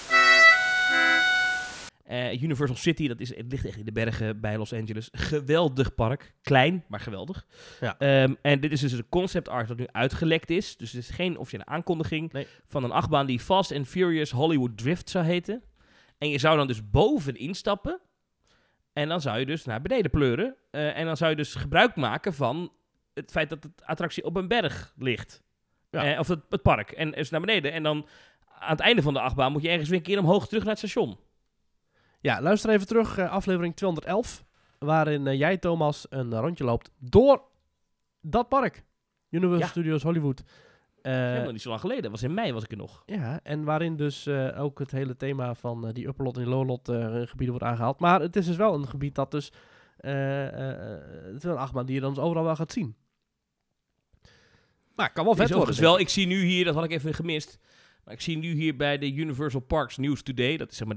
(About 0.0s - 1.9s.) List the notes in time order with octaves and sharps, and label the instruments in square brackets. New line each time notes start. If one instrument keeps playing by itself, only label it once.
[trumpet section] C4 F#4 E5
F#5
C4 E4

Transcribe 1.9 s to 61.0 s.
Eh, Universal City, dat is, het ligt echt in de bergen bij Los Angeles. Geweldig park. Klein, maar geweldig. Ja. Ehm, en dit is dus de concept art dat nu uitgelekt is. Dus het is geen officiële aankondiging Nee. van een achtbaan die Fast and Furious Hollywood Drift zou heten. En je zou dan dus bovenin stappen. En dan zou je dus naar beneden pleuren. Eh, en dan zou je dus gebruik maken van het feit dat de attractie op een berg ligt. Ja. Eh, of het, het park. En is naar beneden. En dan aan het einde van de achtbaan moet je ergens weer een keer omhoog terug naar het station. Ja, luister even terug, eh, aflevering 211, waarin jij, Thomas, een rondje loopt door dat park. Universal Ja. Studios Hollywood. Eh, Helemaal niet zo lang geleden. Was in mei was ik er nog. ja, en waarin dus eh, ook het hele thema van eh, die upperlot en lowlot eh, gebieden wordt aangehaald. Maar het is dus wel een gebied dat dus, het is wel een achtbaan die je dan dus overal wel gaat zien. Maar kan wel vet worden. denk wel, ik zie nu hier, dat had ik even gemist. Maar ik zie nu hier bij de Universal Parks News Today, dat is zeg maar